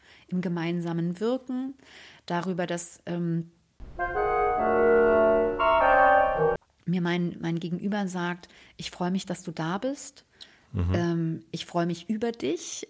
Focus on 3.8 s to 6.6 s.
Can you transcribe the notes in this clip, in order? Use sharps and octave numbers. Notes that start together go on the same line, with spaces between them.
F4 C5
D#3 G#4 F#5
A#2 F#3 A3 D4 A#4 E5
E5 A#5 C6 C#6 E6 F6
C4 C#4 D5 D#5 G5 A5
F#2 D#3 E3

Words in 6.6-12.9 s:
mir mein, mein Gegenüber sagt, ich freue mich, dass du da bist. Mhm. Ähm, ich freue mich über dich.